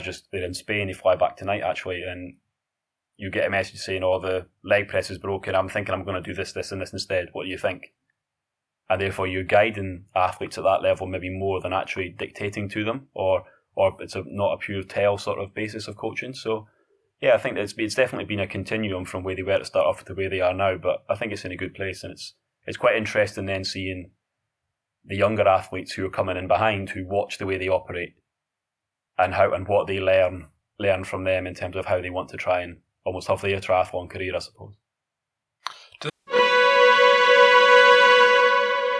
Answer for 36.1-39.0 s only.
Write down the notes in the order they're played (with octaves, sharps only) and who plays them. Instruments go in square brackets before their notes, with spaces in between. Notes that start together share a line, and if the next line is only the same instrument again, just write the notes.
[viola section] B4 C#5